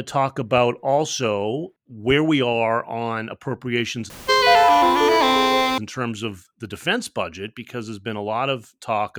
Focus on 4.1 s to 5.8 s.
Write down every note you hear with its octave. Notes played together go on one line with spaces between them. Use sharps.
G#4 C5
B4 F5
A4
B5
D4
C4 F4
D4 A4
E4
C4 A4
G#4
C5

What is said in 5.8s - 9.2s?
in terms of the defense budget, because there's been a lot of talk